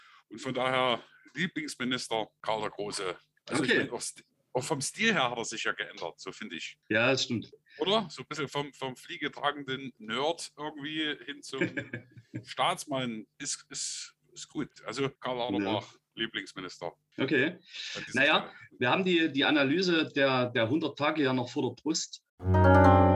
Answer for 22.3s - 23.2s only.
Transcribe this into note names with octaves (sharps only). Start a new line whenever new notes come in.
F#2
D#4
C#4
D4
C4